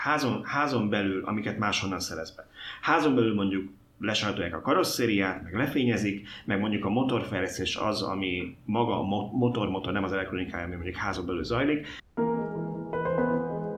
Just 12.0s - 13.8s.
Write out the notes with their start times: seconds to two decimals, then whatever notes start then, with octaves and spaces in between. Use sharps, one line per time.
12.17 E3 A#3 A#4
12.37 G#3
12.55 E3
12.74 E3
12.93 E3 B4
13.05 C5
13.11 E3
13.18 B3 B4
13.30 E3
13.49 G#3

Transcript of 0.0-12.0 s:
Házon, házon belül, amiket máshonnan szerez be. Házon belül mondjuk lesajtolják a karosszériát, meg lefényezik, meg mondjuk a motorfejlesztés az, ami maga a motor-motor, nem az elektronikája, ami mondjuk házon belül zajlik.